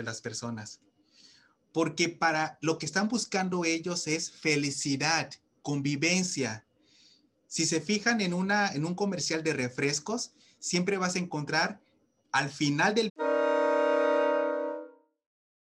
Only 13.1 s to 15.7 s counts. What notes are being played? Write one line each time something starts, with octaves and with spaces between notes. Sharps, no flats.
C#4 D#4 A#4 B4 D5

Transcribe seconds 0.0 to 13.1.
las personas. Porque para lo que están buscando ellos es felicidad, convivencia. Si se fijan en, una, en un comercial de refrescos, siempre vas a encontrar al final del